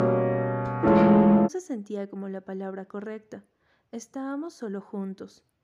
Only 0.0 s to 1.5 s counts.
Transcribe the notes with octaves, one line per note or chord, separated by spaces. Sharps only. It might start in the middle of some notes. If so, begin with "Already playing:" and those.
Already playing: B2 G3 A#3 C#4
E3 G#3 A3 C#4 F4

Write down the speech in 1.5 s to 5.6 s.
se sentía como la palabra correcta. Estábamos solo juntos.